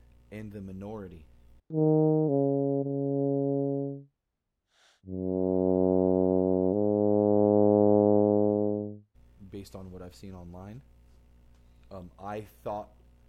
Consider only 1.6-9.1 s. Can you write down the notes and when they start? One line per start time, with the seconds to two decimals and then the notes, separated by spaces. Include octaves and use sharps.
1.73 D#3
2.29 C#3
2.84 C#3
5.06 F#2
6.73 G#2